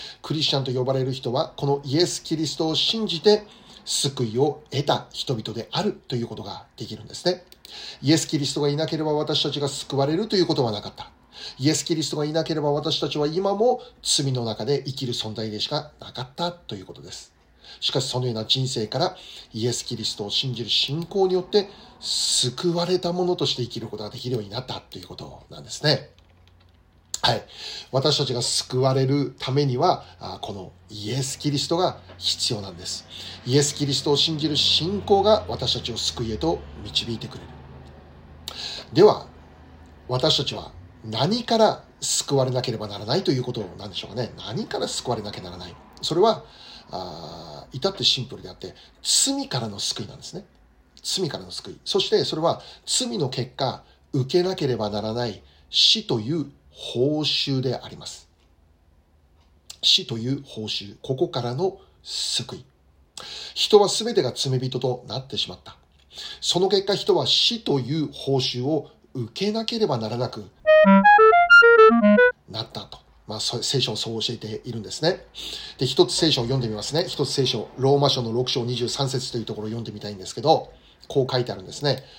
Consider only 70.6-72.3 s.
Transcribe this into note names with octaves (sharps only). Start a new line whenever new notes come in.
D#5
G3
G#5
A4
F5
F6
A#4
A4
A#3
G#3
B4